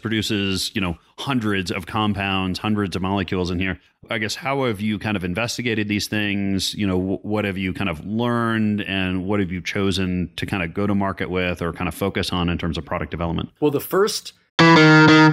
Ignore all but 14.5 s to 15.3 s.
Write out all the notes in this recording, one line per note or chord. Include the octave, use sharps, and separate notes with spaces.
E3
D#3
D#3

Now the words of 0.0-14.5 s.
produces, you know, hundreds of compounds, hundreds of molecules in here. I guess, how have you kind of investigated these things? You know, wh- what have you kind of learned and what have you chosen to kind of go to market with or kind of focus on in terms of product development? Well, the first